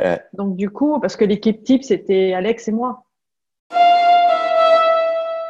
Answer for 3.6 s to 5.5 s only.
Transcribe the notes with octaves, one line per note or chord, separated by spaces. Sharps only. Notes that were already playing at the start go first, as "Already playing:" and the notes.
F5
E5
E5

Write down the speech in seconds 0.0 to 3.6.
Donc du coup, parce que l'équipe type, c'était Alex et moi.